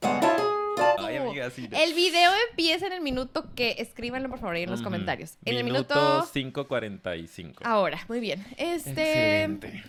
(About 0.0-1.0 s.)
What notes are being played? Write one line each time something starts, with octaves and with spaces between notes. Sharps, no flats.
G2 C#3 G#3 B3 F#5
E4 F4 C#5 D#5 A5
G#4
F4 D5 A5